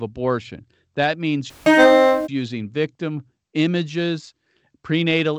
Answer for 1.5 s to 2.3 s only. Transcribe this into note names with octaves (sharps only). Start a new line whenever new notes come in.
D#4
C4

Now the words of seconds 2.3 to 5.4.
using victim images, prenatal